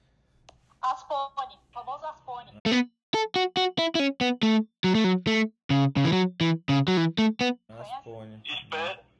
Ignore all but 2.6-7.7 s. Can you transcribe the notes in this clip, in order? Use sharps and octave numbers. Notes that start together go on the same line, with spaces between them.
A3
B3
A4
F#4
F#4
E4
E4
C#4
B3
A3
F#3
A3
F#3
A3
C#3
C#3
E3
F#3
E3
C#3
F#3
E3
A3
B3